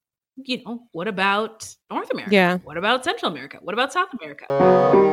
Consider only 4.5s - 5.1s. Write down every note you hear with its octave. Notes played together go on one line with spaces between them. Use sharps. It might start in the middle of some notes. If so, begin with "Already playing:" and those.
Already playing: C#3
F#3 B3
D#3
G3